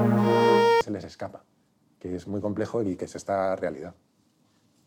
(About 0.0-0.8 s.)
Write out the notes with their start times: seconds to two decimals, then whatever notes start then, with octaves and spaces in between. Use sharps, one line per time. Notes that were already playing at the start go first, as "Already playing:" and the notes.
Already playing: A#2 G#3
0.22 A#4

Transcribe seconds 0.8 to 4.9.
se les escapa, que es muy complejo y que es esta realidad.